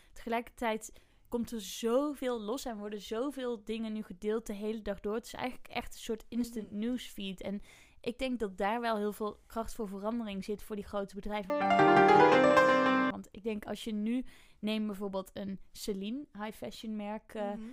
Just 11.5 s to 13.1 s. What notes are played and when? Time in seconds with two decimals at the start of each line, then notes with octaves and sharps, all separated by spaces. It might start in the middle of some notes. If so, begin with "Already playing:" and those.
Already playing: D4
11.60 G3 G5
11.70 F5
11.79 D#3 G4
11.88 F4
11.96 D#3 G4
12.08 G#4
12.15 D#3 B4
12.32 C4 C5
12.44 D5
12.50 C4
12.57 C5
12.69 C4
12.86 C4